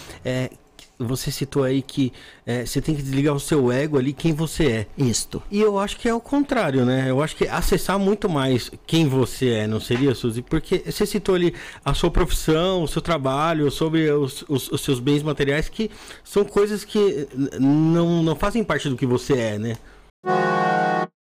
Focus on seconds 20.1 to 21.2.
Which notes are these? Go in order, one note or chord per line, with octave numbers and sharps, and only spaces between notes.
D#3 F3 G#3 F#4